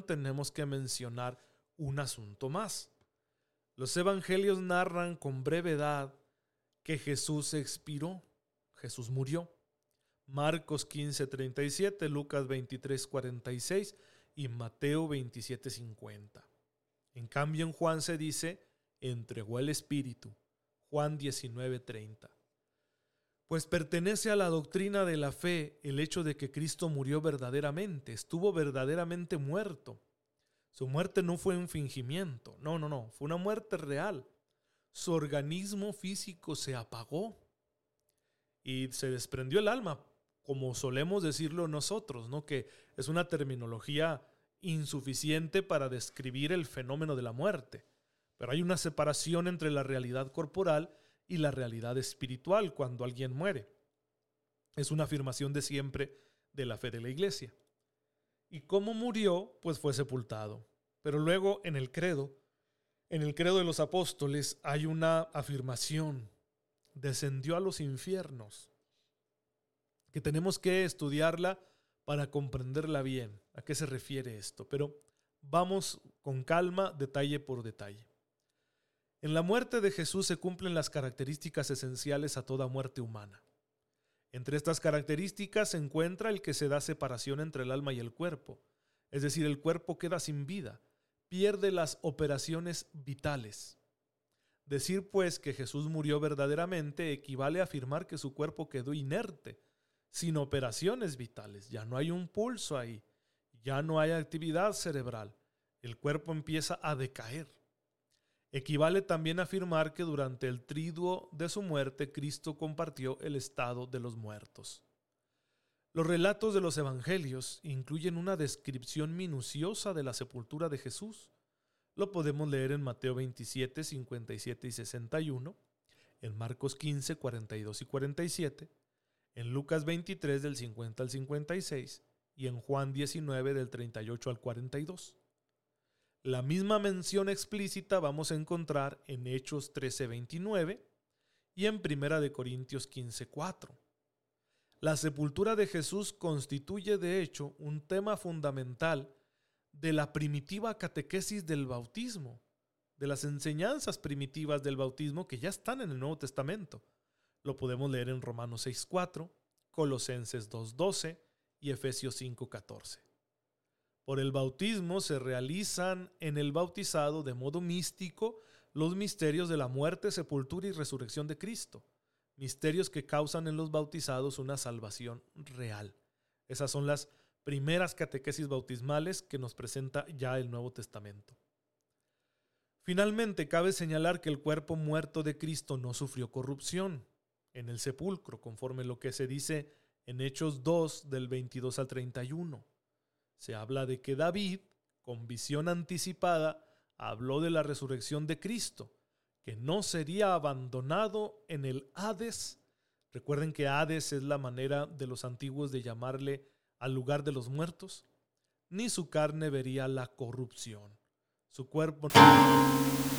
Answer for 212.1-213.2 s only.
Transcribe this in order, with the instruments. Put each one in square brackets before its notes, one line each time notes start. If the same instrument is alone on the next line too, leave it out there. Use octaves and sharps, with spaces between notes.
[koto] C#3 A#3 C4 D4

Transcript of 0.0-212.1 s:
tenemos que mencionar un asunto más. Los evangelios narran con brevedad que Jesús expiró, Jesús murió. Marcos 15:37, Lucas 23:46 y Mateo 27:50. En cambio en Juan se dice, entregó el Espíritu. Juan 19:30. Pues pertenece a la doctrina de la fe el hecho de que Cristo murió verdaderamente, estuvo verdaderamente muerto. Su muerte no fue un fingimiento, no, no, no, fue una muerte real. Su organismo físico se apagó y se desprendió el alma, como solemos decirlo nosotros, ¿no? Que es una terminología insuficiente para describir el fenómeno de la muerte. Pero hay una separación entre la realidad corporal y la realidad espiritual cuando alguien muere. Es una afirmación de siempre de la fe de la iglesia. Y cómo murió, pues fue sepultado. Pero luego en el credo, en el credo de los apóstoles hay una afirmación. Descendió a los infiernos que tenemos que estudiarla para comprenderla bien. ¿A qué se refiere esto? Pero vamos con calma, detalle por detalle. En la muerte de Jesús se cumplen las características esenciales a toda muerte humana. Entre estas características se encuentra el que se da separación entre el alma y el cuerpo, es decir, el cuerpo queda sin vida, pierde las operaciones vitales. Decir pues que Jesús murió verdaderamente equivale a afirmar que su cuerpo quedó inerte, sin operaciones vitales, ya no hay un pulso ahí, ya no hay actividad cerebral, el cuerpo empieza a decaer. Equivale también a afirmar que durante el triduo de su muerte Cristo compartió el estado de los muertos. Los relatos de los evangelios incluyen una descripción minuciosa de la sepultura de Jesús. lo podemos leer en Mateo 27, 57 y 61, en Marcos 15, 42 y 47, en Lucas 23 del 50 al 56 y en Juan 19 del 38 al 42. La misma mención explícita vamos a encontrar en Hechos 13:29 y en Primera de Corintios 15:4. La sepultura de Jesús constituye de hecho un tema fundamental de la primitiva catequesis del bautismo, de las enseñanzas primitivas del bautismo que ya están en el Nuevo Testamento. Lo podemos leer en Romanos 6:4, Colosenses 2:12 y Efesios 5:14. Por el bautismo se realizan en el bautizado de modo místico los misterios de la muerte, sepultura y resurrección de Cristo misterios que causan en los bautizados una salvación real. Esas son las primeras catequesis bautismales que nos presenta ya el Nuevo Testamento. Finalmente, cabe señalar que el cuerpo muerto de Cristo no sufrió corrupción en el sepulcro, conforme lo que se dice en Hechos 2 del 22 al 31. Se habla de que David, con visión anticipada, habló de la resurrección de Cristo que no sería abandonado en el Hades. Recuerden que Hades es la manera de los antiguos de llamarle al lugar de los muertos. Ni su carne vería la corrupción. Su cuerpo